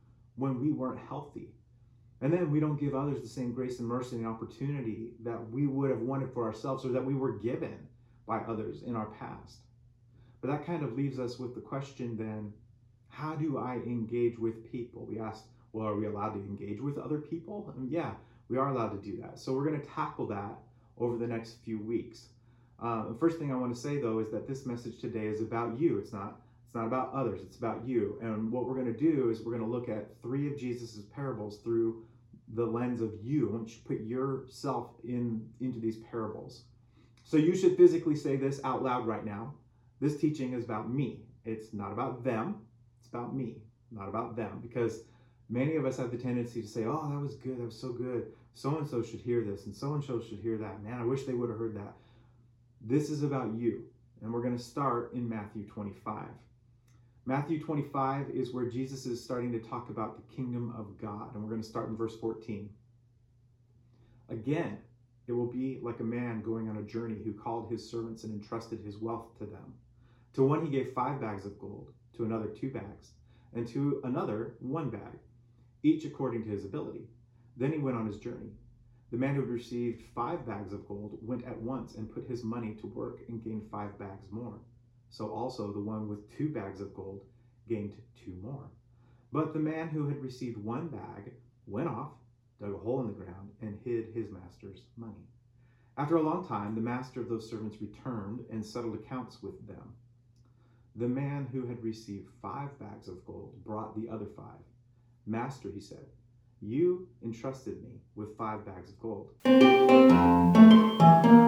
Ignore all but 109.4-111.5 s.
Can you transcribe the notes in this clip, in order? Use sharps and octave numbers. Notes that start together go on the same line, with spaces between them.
C4
G4
C4
F2
A3
C6
E3
A#3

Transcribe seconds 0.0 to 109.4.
when we weren't healthy. And then we don't give others the same grace and mercy and opportunity that we would have wanted for ourselves or that we were given by others in our past but that kind of leaves us with the question then how do I engage with people? We asked, well, are we allowed to engage with other people? And yeah, we are allowed to do that. So we're going to tackle that over the next few weeks. Uh, the first thing I want to say though is that this message today is about you. It's not. It's not about others. It's about you. And what we're going to do is we're going to look at three of Jesus's parables through the lens of you. Want you put yourself in into these parables. So you should physically say this out loud right now. This teaching is about me. It's not about them. It's about me, not about them. Because many of us have the tendency to say, oh, that was good. That was so good. So and so should hear this, and so and so should hear that. Man, I wish they would have heard that. This is about you. And we're going to start in Matthew 25. Matthew 25 is where Jesus is starting to talk about the kingdom of God. And we're going to start in verse 14. Again, it will be like a man going on a journey who called his servants and entrusted his wealth to them. To one he gave five bags of gold, to another two bags, and to another one bag, each according to his ability. Then he went on his journey. The man who had received five bags of gold went at once and put his money to work and gained five bags more. So also the one with two bags of gold gained two more. But the man who had received one bag went off, dug a hole in the ground, and hid his master's money. After a long time, the master of those servants returned and settled accounts with them. The man who had received five bags of gold brought the other five. Master, he said, you entrusted me with five bags of gold.